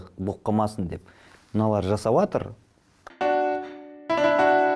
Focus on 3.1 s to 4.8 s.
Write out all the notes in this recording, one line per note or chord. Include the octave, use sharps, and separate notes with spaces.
D4 F#4
E4
D4
E4
D4 F#4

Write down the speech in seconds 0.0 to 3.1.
болып қалмасын деп. Мыналар жасап жатыр